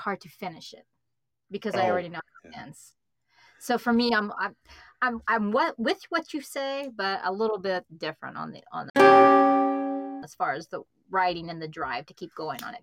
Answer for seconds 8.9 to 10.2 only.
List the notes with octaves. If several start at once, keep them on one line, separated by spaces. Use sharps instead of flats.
C#4 G4